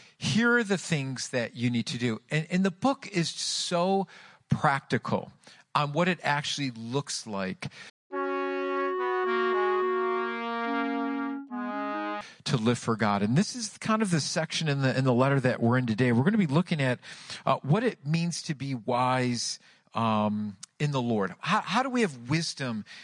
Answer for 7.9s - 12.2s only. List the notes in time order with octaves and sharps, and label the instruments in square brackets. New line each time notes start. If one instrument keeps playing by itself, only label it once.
[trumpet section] C#4 [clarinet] F#4
[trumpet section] B3
A#3
G#3
A#3
[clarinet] C#4
[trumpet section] G#3 [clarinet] B3
[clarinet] C#4
D#4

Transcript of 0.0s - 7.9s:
here are the things that you need to do. And, and the book is so practical on what it actually looks like